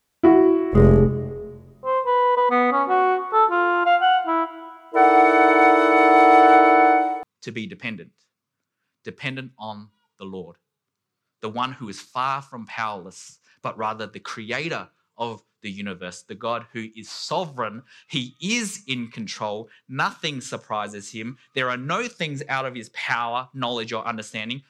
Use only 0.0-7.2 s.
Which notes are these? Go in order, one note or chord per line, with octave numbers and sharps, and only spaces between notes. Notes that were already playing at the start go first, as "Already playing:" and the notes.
E4 F#4
F1 G#3
C5
B4
B4
B3
C#4
F#4
A4
F4
F5
F#5
E4
D#4 E4 A4 A#4 D5 F#5